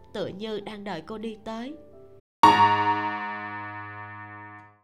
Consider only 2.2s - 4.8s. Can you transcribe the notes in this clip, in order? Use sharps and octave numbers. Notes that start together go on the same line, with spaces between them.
G#2 A#5 C#6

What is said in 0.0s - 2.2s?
tự như đang đợi cô đi tới.